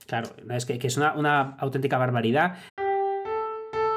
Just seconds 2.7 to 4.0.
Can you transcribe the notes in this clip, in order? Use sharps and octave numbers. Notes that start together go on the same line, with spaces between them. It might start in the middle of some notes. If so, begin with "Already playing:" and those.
G4
A4
A4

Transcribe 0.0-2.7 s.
Claro, es que, es una, una, auténtica barbaridad.